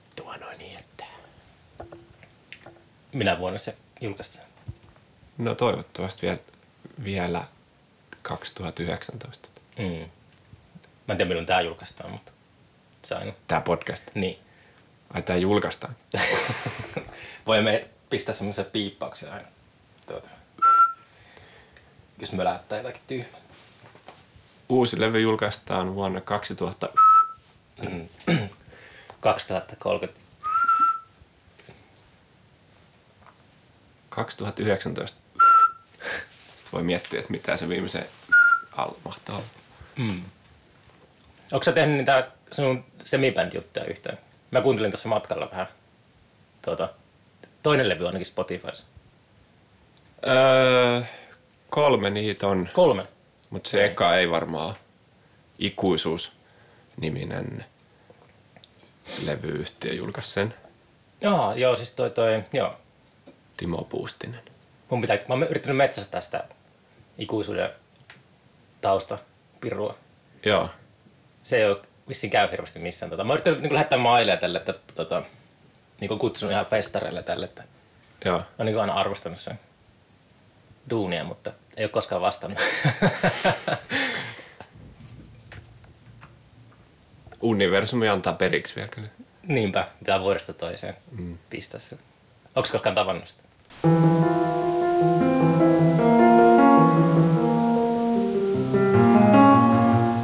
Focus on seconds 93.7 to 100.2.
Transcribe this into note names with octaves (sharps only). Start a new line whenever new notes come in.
E3
E3
F4
F4
F4
F4
E3
C4
E3
E4
E3
A#3
F4
A#3
C#4
E3
E3
E3
A#3
A#3
A#3
A#3
G3
G3
C3
G3
A#2
G#3
C#4
A#2
A#2
A#2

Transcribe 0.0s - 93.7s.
Tuo noin niin, että... Minä vuonna se julkaistaan? No toivottavasti vielä, vielä 2019. Mm. Mä en tiedä milloin tää julkaistaan, mutta se aina. Tämä podcast. Niin. Ai tää julkaistaan. Voimme pistää semmoisia piippauksia aina. Tuota. Jos me lähtää jotakin tyhmää. Uusi levy julkaistaan vuonna 2000. 2030. 2019. Sitten voi miettiä, että mitä se viimeisen alla mahtaa olla. Mm. Onko sä tehnyt niitä sinun semibänd-juttuja yhtään? Mä kuuntelin tuossa matkalla vähän. Tuota, toinen levy on ainakin Spotifyssa. Öö, kolme niitä on. Kolme. Mutta se eka ei varmaan Ikuisuus-niminen levyyhtiö julkaisi sen. Joo, joo, siis toi, toi, joo. Timo Puustinen. Mun pitää, mä oon yrittänyt metsästää sitä ikuisuuden tausta pirua. Joo. Se ei ole vissiin käy hirveästi missään. Tota, mä oon yrittänyt niin lähettää maileja tälle, että tota, niin kuin kutsunut ihan festareille tälle, että Joo. mä niin aina arvostanut sen duunia, mutta Ei ole koskaan vastannut. Universumi antaa periksi vielä kyllä. Niinpä, pitää vuodesta toiseen mm. pistää se. Onko koskaan tavannut sitä?